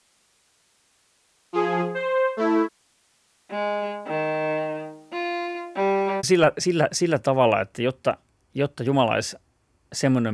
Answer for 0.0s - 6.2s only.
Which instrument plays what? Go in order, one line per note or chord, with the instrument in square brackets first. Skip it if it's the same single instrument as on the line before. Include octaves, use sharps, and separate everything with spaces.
[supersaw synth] F3 G#4
C5
A3 E4
[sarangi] G#3
D#3
F4
G3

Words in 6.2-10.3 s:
sillä, sillä, sillä tavalla, että jotta, jotta Jumala olisi semmoinen,